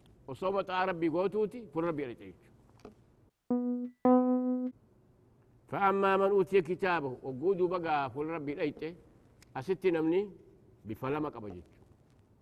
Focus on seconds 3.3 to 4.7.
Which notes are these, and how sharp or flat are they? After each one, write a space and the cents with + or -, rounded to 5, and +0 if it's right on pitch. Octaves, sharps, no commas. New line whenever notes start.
B3 -10
B3 +35